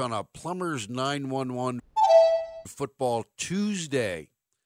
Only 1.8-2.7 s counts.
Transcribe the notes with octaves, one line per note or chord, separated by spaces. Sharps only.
A5
G5
E5